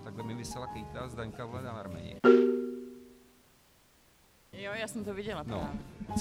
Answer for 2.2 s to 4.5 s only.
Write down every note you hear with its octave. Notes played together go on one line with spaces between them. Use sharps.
B3 F#4 G4 A#4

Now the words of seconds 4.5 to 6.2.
Jo, já jsem to viděla. No, právě.